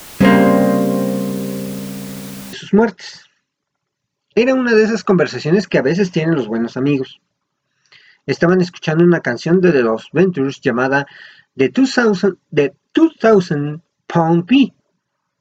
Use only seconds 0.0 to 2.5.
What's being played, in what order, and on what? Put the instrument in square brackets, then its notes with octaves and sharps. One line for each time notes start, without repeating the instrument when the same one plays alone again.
[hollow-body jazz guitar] C#3 A#3 [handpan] G3 C4 C5